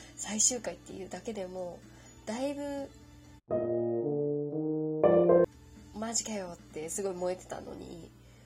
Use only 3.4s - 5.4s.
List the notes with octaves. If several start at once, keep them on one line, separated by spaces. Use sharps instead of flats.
A#2 D#5
D3
D#3
F3 D5
C5